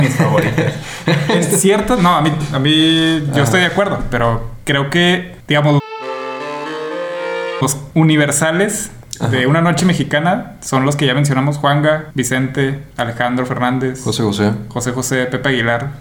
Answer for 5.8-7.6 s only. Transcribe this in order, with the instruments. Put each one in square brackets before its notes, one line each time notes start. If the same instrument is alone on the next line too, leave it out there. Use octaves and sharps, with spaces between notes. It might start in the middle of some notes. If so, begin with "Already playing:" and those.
Already playing: [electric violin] A4
[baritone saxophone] C3
D3
D#3
F3
[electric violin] A#4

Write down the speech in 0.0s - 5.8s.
mis favoritas. Es cierto, no, a mí, a mí yo estoy de acuerdo, pero creo que, digamos,